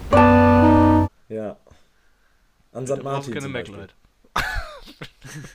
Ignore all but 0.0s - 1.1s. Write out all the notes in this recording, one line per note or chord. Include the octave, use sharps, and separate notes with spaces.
F#2 B3 D5 A5
D#4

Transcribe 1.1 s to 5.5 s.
Ja. An St. Martin. keine MacLight.